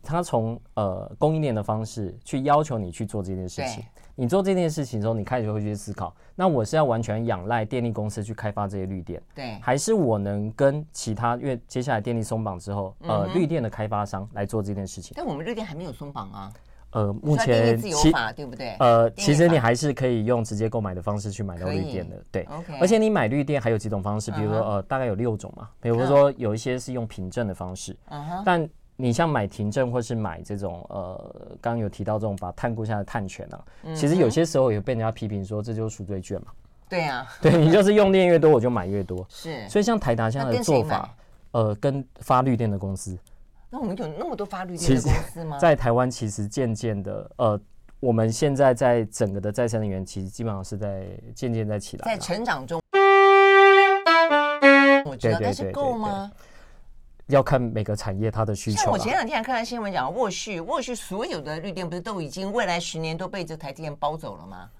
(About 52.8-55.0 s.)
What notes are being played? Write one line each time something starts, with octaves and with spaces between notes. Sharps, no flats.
G4
E4
D4
C#4